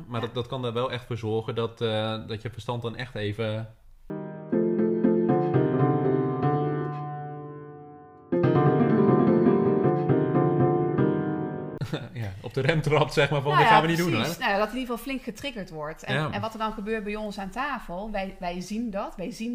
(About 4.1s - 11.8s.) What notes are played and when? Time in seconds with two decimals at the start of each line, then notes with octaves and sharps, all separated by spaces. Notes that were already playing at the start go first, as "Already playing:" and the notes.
Already playing: D#3 G3
4.52 F3 A3
4.78 F3 A3
5.04 F3 A3
5.29 D3 F3
5.54 C3 D#3
5.73 C3
5.79 D3
6.05 C3
6.43 D3
8.32 F3
8.43 D#3
8.55 D3
8.66 C3 D#3
8.79 A#3
8.89 A3
8.98 G3
9.08 D3 F3
9.19 A#3
9.27 F3 A3
9.45 G3 A#3
9.65 D#3 G3
9.84 D3 F3
10.09 C3 D#3
10.34 D3 F3
10.60 D3 F3
10.98 D#3 G3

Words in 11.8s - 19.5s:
ja, op de rem trapt, zeg maar, van Nou ja, gaan we niet doen. Hè? Nou, dat in ieder geval flink getriggerd wordt. En, Ja. en wat er dan gebeurt bij ons aan tafel, wij, wij zien dat, wij zien